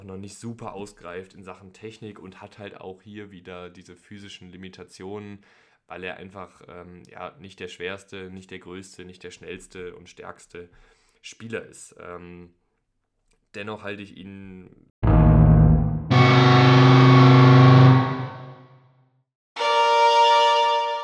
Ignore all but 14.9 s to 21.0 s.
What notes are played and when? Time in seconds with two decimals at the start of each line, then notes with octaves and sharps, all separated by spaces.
15.03 A1 D#2
16.11 C3 F#4
19.56 A#4 D5